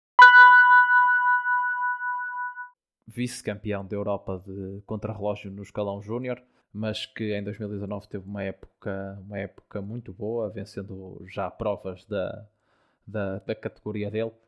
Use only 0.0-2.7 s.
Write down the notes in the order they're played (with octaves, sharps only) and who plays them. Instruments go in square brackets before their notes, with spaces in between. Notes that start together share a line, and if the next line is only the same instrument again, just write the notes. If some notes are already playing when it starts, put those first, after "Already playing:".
[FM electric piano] B5 F#6